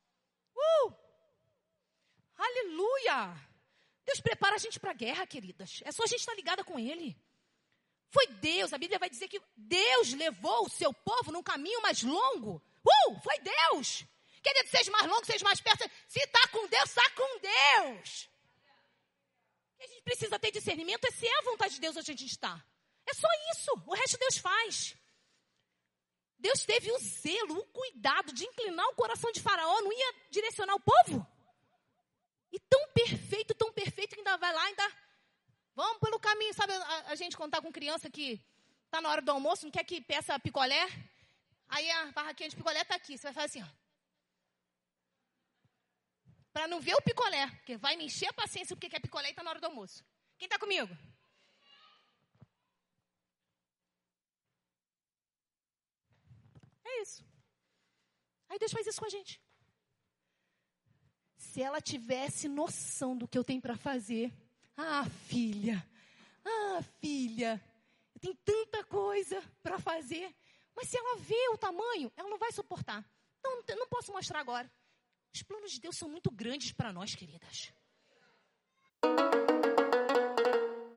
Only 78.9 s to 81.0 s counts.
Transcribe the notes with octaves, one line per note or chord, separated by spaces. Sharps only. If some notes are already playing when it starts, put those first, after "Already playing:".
B3 D#4
C#4 E4
A#3 C#4
B3 D#4
A#3 C#4
A#3 C#4
B3
C#4
B3
A#3
B3
A#3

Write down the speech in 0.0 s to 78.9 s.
Uh! Aleluia! Deus prepara a gente para a guerra, queridas. É só a gente estar ligada com Ele. Foi Deus, a Bíblia vai dizer que Deus levou o seu povo num caminho mais longo. Uh! Foi Deus! Quer dizer, seja mais longo, seja mais perto. Se está com Deus, está com Deus que a gente precisa ter discernimento é se é a vontade de Deus onde a gente está. É só isso. O resto Deus faz. Deus teve o zelo, o cuidado de inclinar o coração de Faraó, não ia direcionar o povo. E tão perfeito, tão perfeito, que ainda vai lá, ainda. Vamos pelo caminho, sabe? A, a gente contar com criança que está na hora do almoço, não quer que peça picolé. Aí a barraquinha de picolé está aqui. Você vai fazer assim, ó para não ver o picolé, porque vai me encher a paciência porque quer picolé e está na hora do almoço. Quem está comigo? É isso. Aí Deus faz isso com a gente. Se ela tivesse noção do que eu tenho para fazer, ah, filha, ah, filha, eu tenho tanta coisa para fazer, mas se ela vê o tamanho, ela não vai suportar. Não, não posso mostrar agora. Os planos de Deus são muito grandes para nós, queridas.